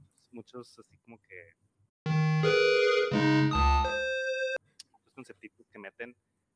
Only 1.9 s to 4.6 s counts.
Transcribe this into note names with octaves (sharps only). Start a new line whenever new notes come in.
D#3
G#4 A#4 B4
C#3 G#3 D#4
C#2 A5 D#6
C5